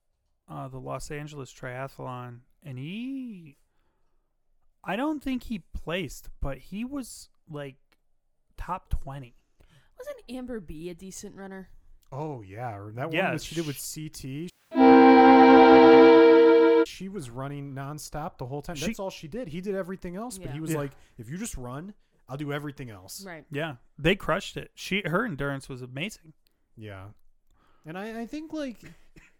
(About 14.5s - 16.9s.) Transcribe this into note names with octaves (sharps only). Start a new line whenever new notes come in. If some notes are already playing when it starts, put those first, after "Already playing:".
C4 E4 A#4